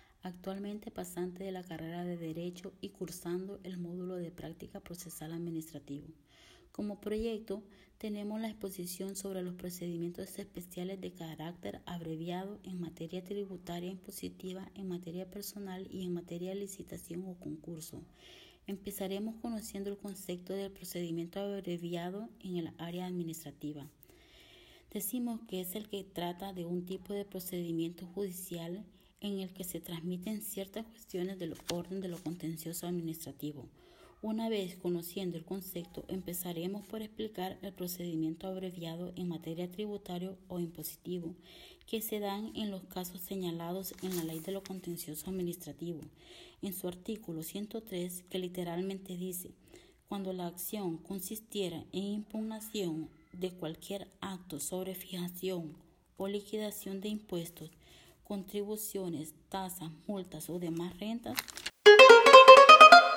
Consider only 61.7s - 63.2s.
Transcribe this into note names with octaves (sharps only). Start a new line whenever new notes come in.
G#4
C5
A#4
C#5
C5
C5
C#5
D#5
D#5
F5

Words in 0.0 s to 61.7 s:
actualmente pasante de la carrera de Derecho y cursando el módulo de Práctica Procesal Administrativo. Como proyecto, tenemos la exposición sobre los procedimientos especiales de carácter abreviado en materia tributaria impositiva, en materia personal y en materia de licitación o concurso. Empezaremos conociendo el concepto del procedimiento abreviado en el área administrativa. Decimos que es el que trata de un tipo de procedimiento judicial en el que se transmiten ciertas cuestiones del orden de lo contencioso administrativo una vez conociendo el concepto, empezaremos por explicar el procedimiento abreviado en materia tributario o impositivo que se dan en los casos señalados en la Ley de lo Contencioso Administrativo, en su artículo 103 que literalmente dice, cuando la acción consistiera en impugnación de cualquier acto sobre fijación o liquidación de impuestos, contribuciones, tasas, multas o demás rentas